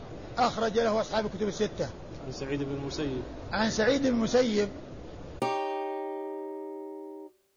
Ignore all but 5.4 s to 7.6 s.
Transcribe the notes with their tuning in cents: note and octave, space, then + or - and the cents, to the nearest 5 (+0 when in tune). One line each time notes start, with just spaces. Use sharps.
D#4 +0 G4 +10 C#5 +0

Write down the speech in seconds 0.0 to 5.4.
أخرج له أصحاب الكتب الستة. عن سعيد بن المسيب. عن سعيد بن المسيب